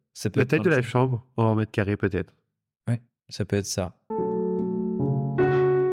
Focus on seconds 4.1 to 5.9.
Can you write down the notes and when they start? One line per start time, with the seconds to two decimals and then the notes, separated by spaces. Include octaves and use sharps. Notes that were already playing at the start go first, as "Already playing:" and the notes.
Already playing: A3 A4
4.18 F#3
4.59 A3
4.99 C#3
5.38 C#3 F#4